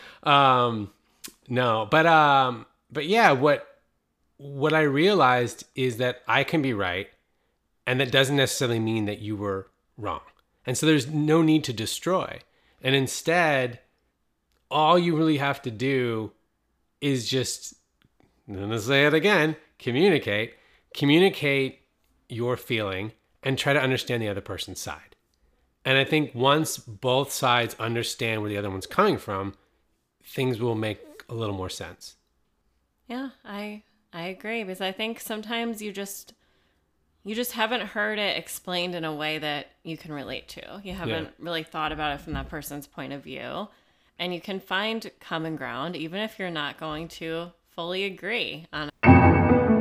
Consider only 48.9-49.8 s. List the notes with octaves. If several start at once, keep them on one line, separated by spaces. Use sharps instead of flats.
A1 F2 B2 G5 C#7 E7
E2
B3
A3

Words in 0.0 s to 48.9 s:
Um, no, but um, but yeah, what what I realized is that I can be right, and that doesn't necessarily mean that you were wrong. And so there's no need to destroy. And instead, all you really have to do is just I'm going to say it again communicate. Communicate your feeling and try to understand the other person's side. And I think once both sides understand where the other one's coming from, things will make a little more sense. Yeah, I I agree because I think sometimes you just you just haven't heard it explained in a way that you can relate to. You haven't really thought about it from that person's point of view. And you can find common ground even if you're not going to fully agree on